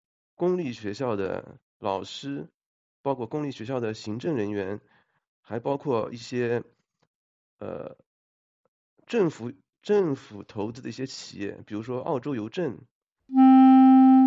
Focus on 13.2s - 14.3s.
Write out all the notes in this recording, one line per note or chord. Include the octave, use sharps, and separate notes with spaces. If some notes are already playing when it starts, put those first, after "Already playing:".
C4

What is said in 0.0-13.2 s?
公立学校的老师。包括公立学校的行政人员，还包括一些呃政府政府投资的一些企业，比如说澳洲邮政，